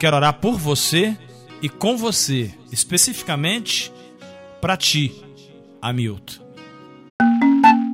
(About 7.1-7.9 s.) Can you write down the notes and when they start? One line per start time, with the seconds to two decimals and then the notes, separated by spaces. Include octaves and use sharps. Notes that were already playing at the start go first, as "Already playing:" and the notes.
7.20 A#3
7.42 C#4
7.63 A#3 A5